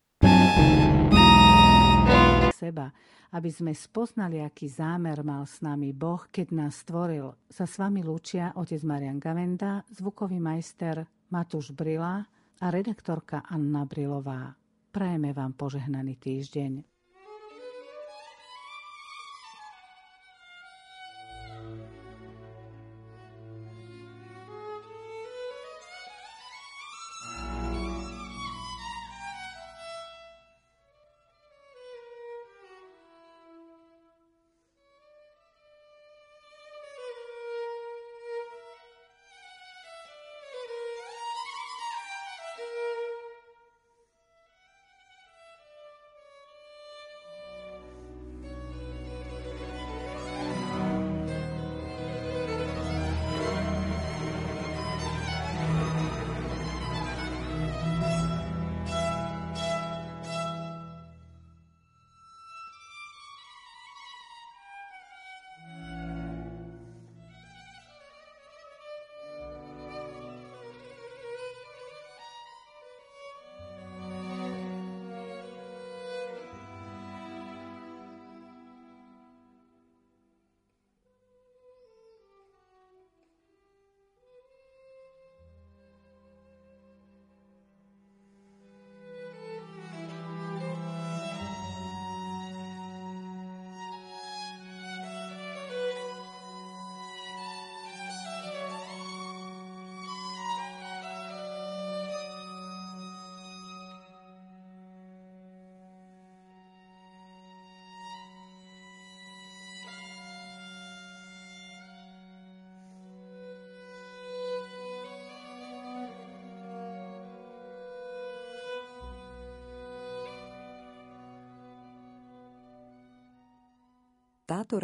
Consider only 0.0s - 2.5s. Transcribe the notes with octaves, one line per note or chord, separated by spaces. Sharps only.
G2 F#3 C4 G#5 A5
F1 C#2 D#3
B1 E2 G#3 A#5 D#6
B3 F4